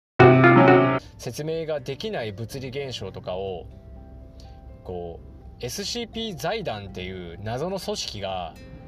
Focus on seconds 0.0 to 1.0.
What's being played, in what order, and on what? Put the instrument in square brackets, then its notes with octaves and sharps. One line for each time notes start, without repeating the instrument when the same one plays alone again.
[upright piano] C3 [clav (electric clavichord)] F#4
[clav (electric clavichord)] F4
[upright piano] F#3 C#4
[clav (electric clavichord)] F#4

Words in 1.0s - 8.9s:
説明ができない物理現象とかをこ う SCP 財団っていう謎の組織が